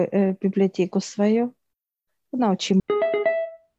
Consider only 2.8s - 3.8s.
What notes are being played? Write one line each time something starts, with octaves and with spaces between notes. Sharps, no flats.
G#4
E5
G#4
E5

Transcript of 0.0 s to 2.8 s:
э, в библиотеку свою. Она очень